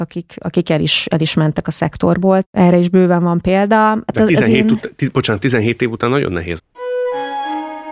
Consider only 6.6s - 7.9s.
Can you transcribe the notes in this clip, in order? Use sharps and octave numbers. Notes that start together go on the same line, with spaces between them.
B4
C#4 G#5
D#4